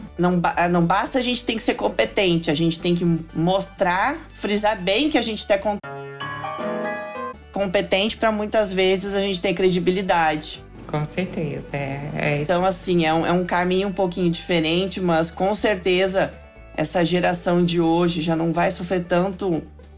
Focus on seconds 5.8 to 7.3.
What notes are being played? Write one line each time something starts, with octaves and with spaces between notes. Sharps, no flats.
C#3
D1 D3 C#6 G#6 F#7
D#5 G5 C#6 D6
F3 G#3 A3 B3 D#4
D#5 G#5 G#6 B6
B3 C5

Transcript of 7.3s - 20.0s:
competente para muitas vezes a gente ter credibilidade. Com certeza, é, é isso. Então, assim, é um, é um caminho um pouquinho diferente, mas com certeza essa geração de hoje já não vai sofrer tanto